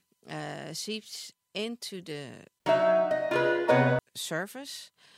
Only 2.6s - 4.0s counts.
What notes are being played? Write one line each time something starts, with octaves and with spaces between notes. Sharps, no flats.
F#3 D#4 E5
D#5
F4 G#4 B4
C3 B3 B4 C#5 D#5 A#5